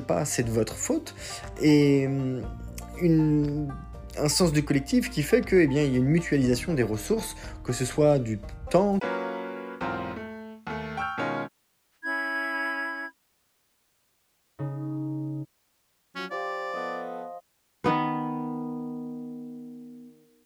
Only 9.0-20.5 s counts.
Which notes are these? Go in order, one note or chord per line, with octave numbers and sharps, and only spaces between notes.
F#3 A#3 C#4 F4 B4
B1 E2 G#2 C4 F4 A#4
A3
D#2 A3
G5 C#6 E6 F6 G6
B2 D#3 G#3 C#4 F4
C#4 E4 B5 G#6
C#3 D#4
F3 F#3 C#4
F3 G4 D5
F3 B3 A4 D#5
D#3 B3 B4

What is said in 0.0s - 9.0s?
pas, c'est de votre faute, et euh, un sens du collectif qui fait que, eh bien, il y a une mutualisation des ressources, que ce soit du temps,